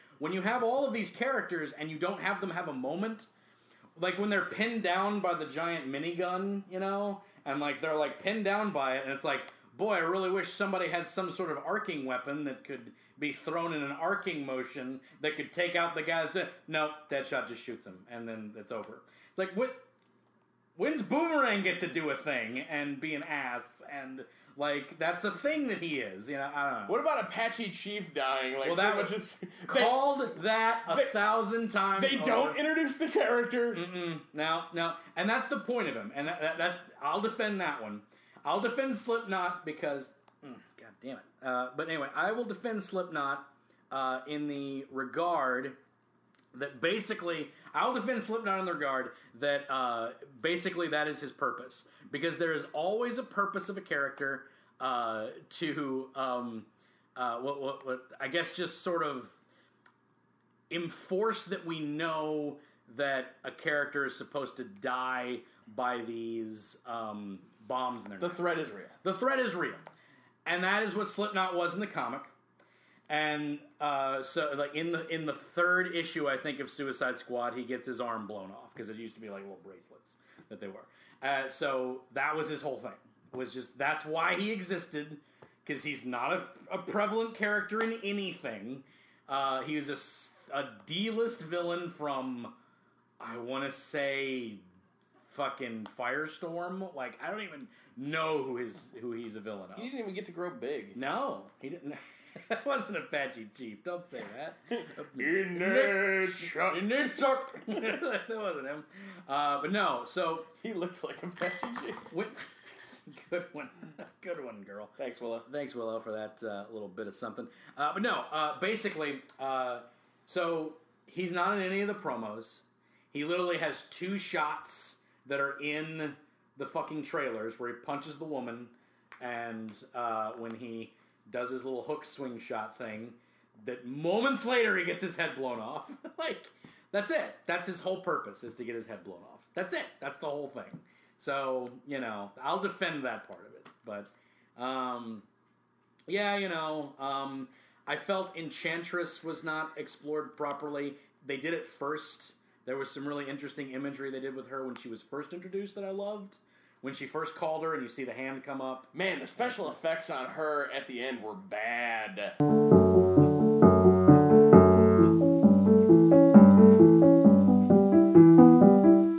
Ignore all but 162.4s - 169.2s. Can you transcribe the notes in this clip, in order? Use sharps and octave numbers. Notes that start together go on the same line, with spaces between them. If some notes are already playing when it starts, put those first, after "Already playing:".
Already playing: D3
A3
F#2
F#3
D3
A3
F#2
F#3
D3
A3
F#2
A3
E3
C#4
G2
A3
E3
C#4
G2
A3
E3
C#4
G2
B3
G3
E4
E3
B3
G3
E4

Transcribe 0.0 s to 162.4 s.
When you have all of these characters and you don't have them have a moment, like when they're pinned down by the giant minigun, you know, and like they're like pinned down by it, and it's like, boy, I really wish somebody had some sort of arcing weapon that could be thrown in an arcing motion that could take out the guy. That's no, Deadshot just shoots him, and then it's over. Like what? When's Boomerang get to do a thing and be an ass and like that's a thing that he is? You know, I don't know. what about Apache Chief dying? Like Well, that was- just- Called that a they- thousand times. They, they don't introduce the character. Now, now, and that's the point of him, and that, that, that I'll defend that one. I'll defend Slipknot because, mm, god damn it. Uh, but anyway, I will defend Slipknot uh, in the regard that basically I'll defend Slipknot in the regard that uh, basically that is his purpose because there is always a purpose of a character uh, to um, uh, what, what what I guess just sort of enforce that we know that a character is supposed to die by these um, bombs in their The neck. threat is real. The threat is real, and that is what Slipknot was in the comic. And uh, so, like in the in the third issue, I think of Suicide Squad, he gets his arm blown off because it used to be like little bracelets that they were. Uh, so that was his whole thing. Was just that's why he existed because he's not a, a prevalent character in anything. Uh, he was a a D-list villain from I want to say fucking Firestorm. Like I don't even know who his who he's a villain of. He didn't even get to grow big. No, he didn't. that wasn't Apache Chief. Don't say that. In there, Chuck. In there, Chuck. that wasn't him. Uh, but no. So He looked like a Apache. when, good one, good one, girl. Thanks, Willow. Thanks, Willow, for that uh, little bit of something. Uh, but no, uh, basically, uh, so he's not in any of the promos. He literally has two shots that are in the fucking trailers where he punches the woman, and uh, when he does his little hook swing shot thing, that moments later he gets his head blown off. like that's it. That's his whole purpose is to get his head blown off. That's it. That's the whole thing. So you know, I'll defend that part of it, but. Um, yeah, you know, um, I felt Enchantress was not explored properly. They did it first. There was some really interesting imagery they did with her when she was first introduced that I loved. When she first called her and you see the hand come up, Man, the special effects on her at the end were bad.